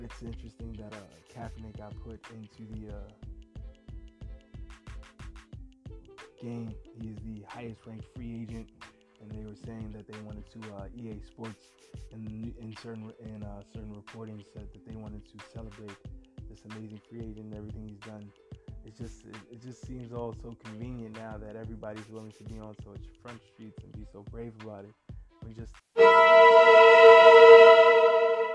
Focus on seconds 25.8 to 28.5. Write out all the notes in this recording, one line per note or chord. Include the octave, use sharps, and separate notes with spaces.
A#4 E5 B5